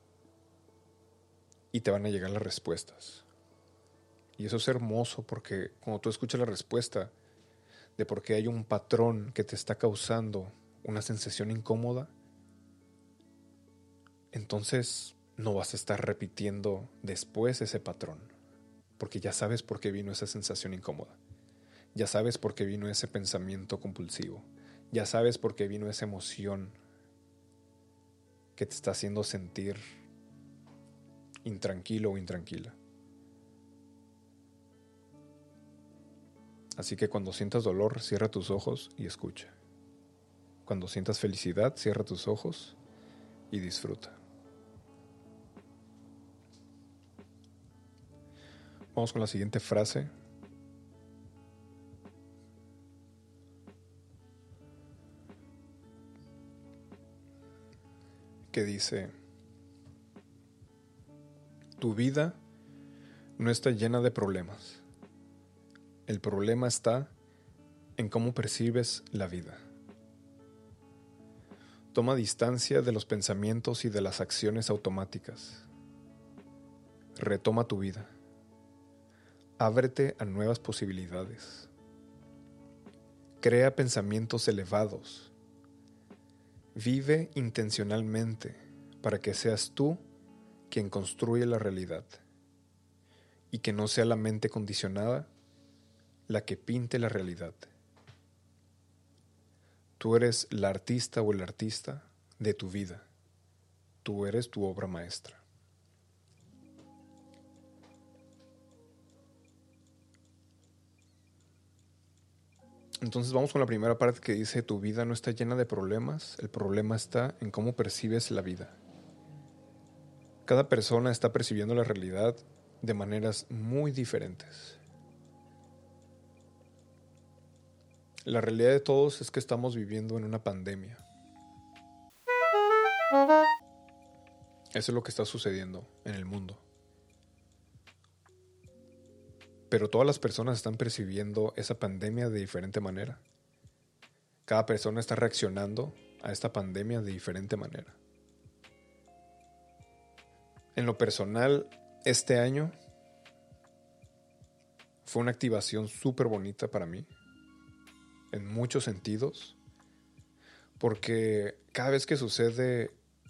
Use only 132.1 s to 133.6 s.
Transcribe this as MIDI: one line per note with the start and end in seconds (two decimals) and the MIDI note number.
132.28 132.41 71
132.41 132.53 76
132.54 132.67 68
132.69 132.84 69
132.84 132.99 79
132.99 133.11 76
133.12 133.22 61
133.28 133.42 63
133.42 133.52 82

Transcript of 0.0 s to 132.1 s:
y te van a llegar las respuestas. Y eso es hermoso porque cuando tú escuchas la respuesta de por qué hay un patrón que te está causando una sensación incómoda, entonces no vas a estar repitiendo después ese patrón, porque ya sabes por qué vino esa sensación incómoda, ya sabes por qué vino ese pensamiento compulsivo, ya sabes por qué vino esa emoción que te está haciendo sentir intranquilo o intranquila. Así que cuando sientas dolor, cierra tus ojos y escucha. Cuando sientas felicidad, cierra tus ojos y disfruta. Vamos con la siguiente frase. Que dice, tu vida no está llena de problemas el problema está en cómo percibes la vida. Toma distancia de los pensamientos y de las acciones automáticas. Retoma tu vida. Ábrete a nuevas posibilidades. Crea pensamientos elevados. Vive intencionalmente para que seas tú quien construye la realidad y que no sea la mente condicionada la que pinte la realidad. Tú eres la artista o el artista de tu vida. Tú eres tu obra maestra. Entonces vamos con la primera parte que dice, tu vida no está llena de problemas, el problema está en cómo percibes la vida. Cada persona está percibiendo la realidad de maneras muy diferentes. La realidad de todos es que estamos viviendo en una pandemia.